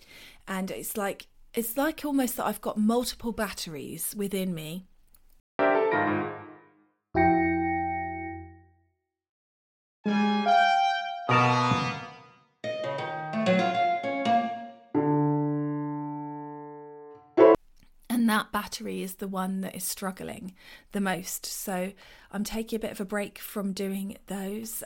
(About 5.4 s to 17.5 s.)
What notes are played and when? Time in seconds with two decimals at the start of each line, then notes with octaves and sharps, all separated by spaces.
5.59 D4 G4 A#4 C5 D5 E5
5.75 A4 A5
5.91 G#2 D#3 F4 B5 A#6 D7
6.07 G#2
7.14 F2 E4 F#4 G5 A#6 C#7
10.06 G3 G#3 G#5
10.46 F5 G5
11.29 B2 A#3 B3 A#4 A5 B5 D#6
12.64 D#5
12.84 C#3
12.98 D#3
13.33 A3
13.46 F#3
13.59 F4
13.74 F5
14.03 C#4
14.25 A#3
14.94 D3
17.37 E4 F#4 A4 C5 C#5 B5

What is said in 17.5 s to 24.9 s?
and that battery is the one that is struggling the most. So I'm taking a bit of a break from doing those.